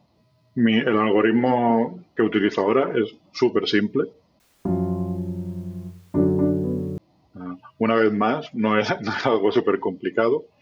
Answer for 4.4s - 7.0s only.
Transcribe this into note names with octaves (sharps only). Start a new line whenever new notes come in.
F#2 F3 F4
F#2 D3 F#3 D4
D4
B3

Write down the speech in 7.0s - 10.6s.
Uh, una vez más, no es, no es algo súper complicado.